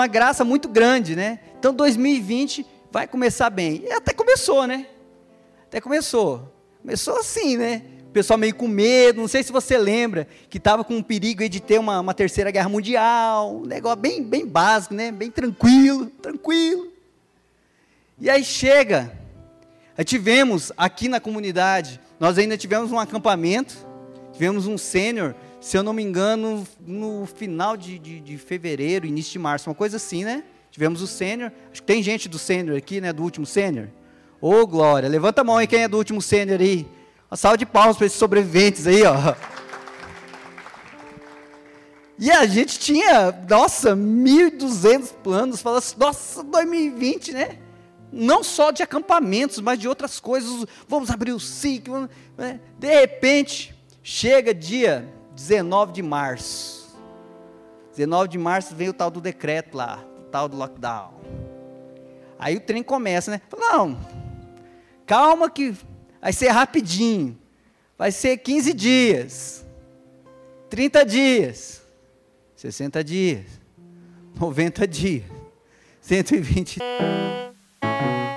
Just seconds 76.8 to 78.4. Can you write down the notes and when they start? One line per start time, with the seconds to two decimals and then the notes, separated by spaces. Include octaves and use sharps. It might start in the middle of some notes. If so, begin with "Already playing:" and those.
Already playing: B3
76.99 E3 G3
77.82 A2 C#4
77.99 C#3
78.04 B2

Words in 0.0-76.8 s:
uma graça muito grande, né? Então 2020 vai começar bem. E até começou, né? Até começou. Começou assim, né? O pessoal meio com medo, não sei se você lembra, que estava com um perigo de ter uma, uma, terceira guerra mundial, um negócio bem, bem básico, né? Bem tranquilo, tranquilo. E aí chega, aí tivemos aqui na comunidade, nós ainda tivemos um acampamento, tivemos um sênior, se eu não me engano, no final de, de, de fevereiro, início de março, uma coisa assim, né? Tivemos o sênior, acho que tem gente do sênior aqui, né? Do último sênior. Ô, oh, glória. Levanta a mão aí quem é do último sênior aí. Uma salva de palmas para esses sobreviventes aí, ó. E a gente tinha, nossa, 1.200 planos. Fala assim, nossa, 2020, né? Não só de acampamentos, mas de outras coisas. Vamos abrir o SIC. Vamos, né? De repente, chega dia 19 de março. 19 de março vem o tal do decreto lá, o tal do lockdown. Aí o trem começa, né? Não, Calma que vai ser rapidinho. Vai ser 15 dias. 30 dias. 60 dias. 90 dias. 120